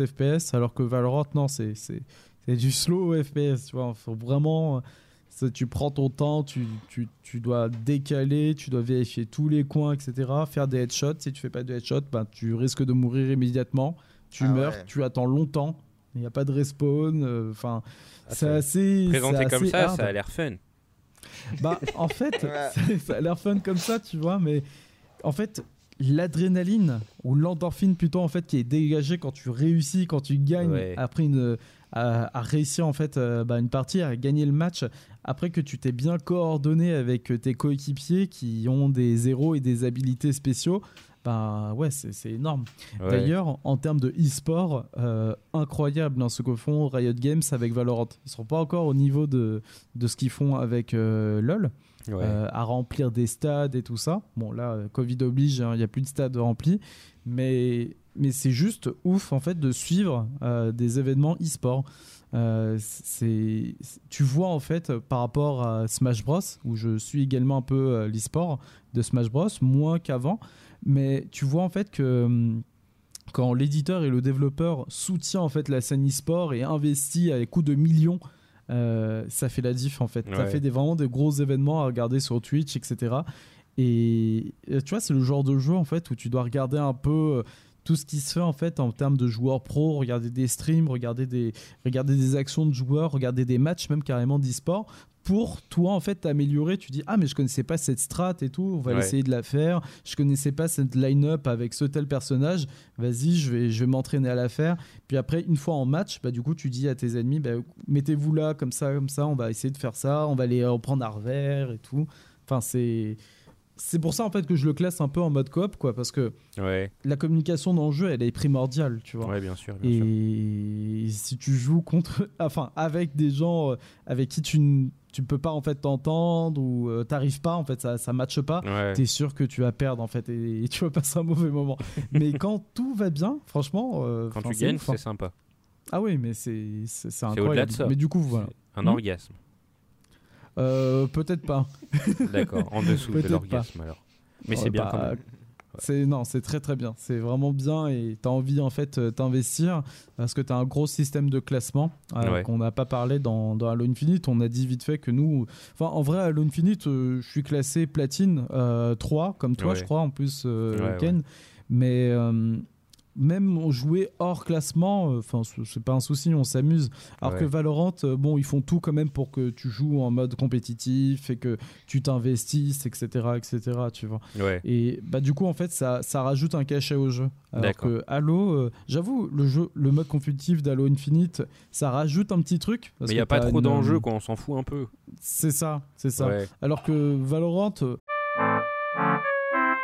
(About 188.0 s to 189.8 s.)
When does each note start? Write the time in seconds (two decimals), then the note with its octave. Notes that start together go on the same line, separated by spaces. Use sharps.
188.08 D5
188.37 A2 E3 A3 C4
188.95 D3 F3 A3 C#4
189.23 C#5
189.52 C4 E4 C5